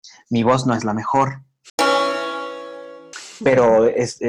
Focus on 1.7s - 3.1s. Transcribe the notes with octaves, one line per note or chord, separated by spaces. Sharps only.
E3 C#4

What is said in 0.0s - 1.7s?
mi voz no es la mejor,